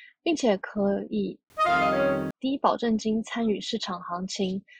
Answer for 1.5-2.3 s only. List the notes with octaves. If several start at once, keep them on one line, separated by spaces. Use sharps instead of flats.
D#5
F2 D#3 G3 F4 F5
D#5
C#4 C#5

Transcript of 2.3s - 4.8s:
低保证金参与市场行情，